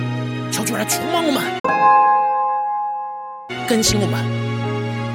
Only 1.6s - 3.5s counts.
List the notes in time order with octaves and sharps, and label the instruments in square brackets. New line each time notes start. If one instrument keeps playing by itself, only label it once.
[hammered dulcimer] C5 G#5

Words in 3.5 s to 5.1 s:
更新我们。